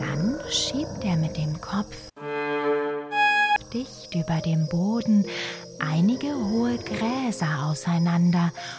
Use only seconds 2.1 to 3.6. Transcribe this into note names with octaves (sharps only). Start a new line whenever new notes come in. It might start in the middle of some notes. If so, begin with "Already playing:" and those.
D3
G#5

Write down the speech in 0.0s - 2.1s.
Dann schiebt er mit dem Kopf